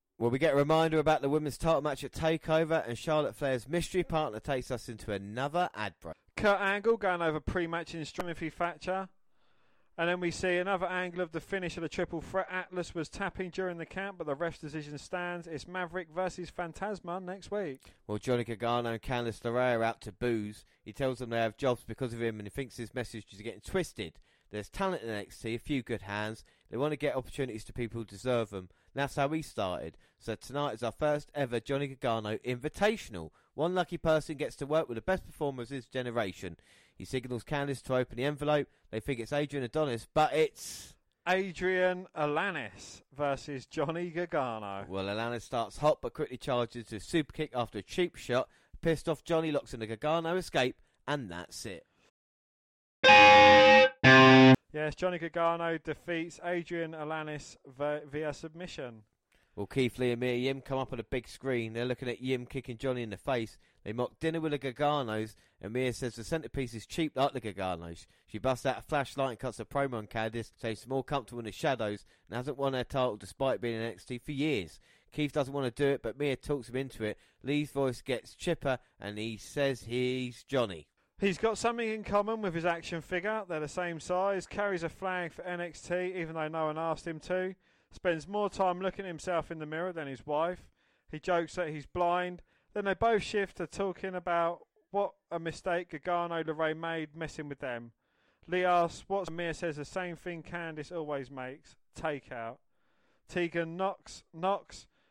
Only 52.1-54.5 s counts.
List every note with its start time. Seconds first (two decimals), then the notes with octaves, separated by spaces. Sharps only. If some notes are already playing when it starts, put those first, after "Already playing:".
53.04 C5 G#5
54.04 C3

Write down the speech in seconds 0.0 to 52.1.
Well, we get a reminder about the women's title match at Takeover, and Charlotte Flair's mystery partner takes us into another ad break. Kurt Angle going over pre-match in Timothy Thatcher. And then we see another angle of the finish of the triple threat. Atlas was tapping during the count, but the ref's decision stands. It's Maverick versus Fantasma next week. Well, Johnny Gargano and Candice LeRae are out to boos. He tells them they have jobs because of him, and he thinks his message is getting twisted. There's talent in NXT, a few good hands. They want to get opportunities to people who deserve them. that's how we started. So tonight is our first ever Johnny Gargano Invitational. One lucky person gets to work with the best performers of his generation. He signals Candice to open the envelope. They think it's Adrian Adonis, but it's... Adrian Alanis versus Johnny Gargano. Well, Alanis starts hot but quickly charges to a super kick after a cheap shot. Pissed off, Johnny locks in a Gargano escape, and that's it.